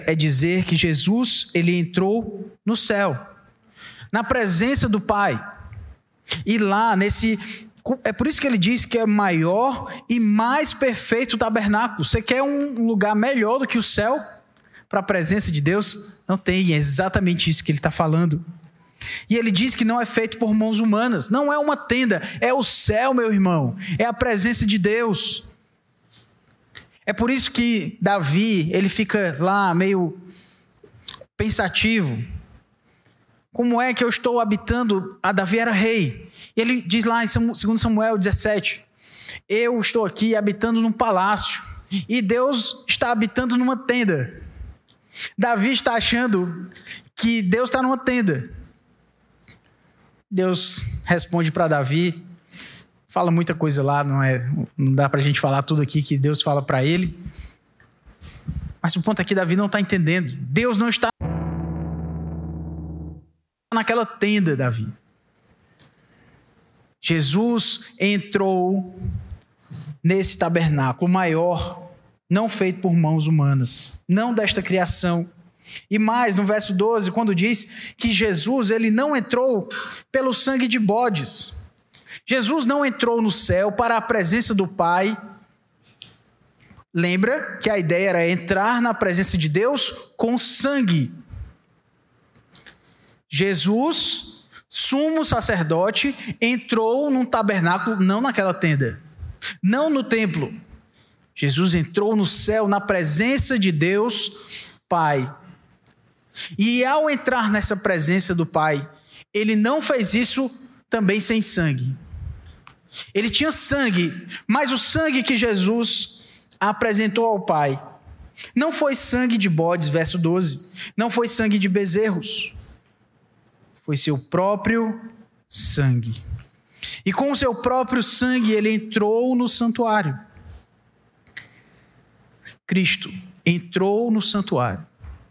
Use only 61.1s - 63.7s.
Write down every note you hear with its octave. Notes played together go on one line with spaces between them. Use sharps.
D#2 A2 D3 E3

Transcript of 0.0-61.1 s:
é dizer que Jesus ele entrou no céu, na presença do Pai. E lá, nesse. É por isso que ele diz que é maior e mais perfeito o tabernáculo. Você quer um lugar melhor do que o céu para a presença de Deus? Não tem, é exatamente isso que ele está falando. E ele diz que não é feito por mãos humanas. Não é uma tenda, é o céu, meu irmão. É a presença de Deus. É por isso que Davi, ele fica lá meio pensativo. Como é que eu estou habitando? A Davi era rei. E ele diz lá em 2 Samuel 17: Eu estou aqui habitando num palácio e Deus está habitando numa tenda. Davi está achando que que Deus está numa tenda. Deus responde para Davi, fala muita coisa lá, não é, não dá para a gente falar tudo aqui que Deus fala para ele. Mas o ponto aqui, Davi não está entendendo. Deus não está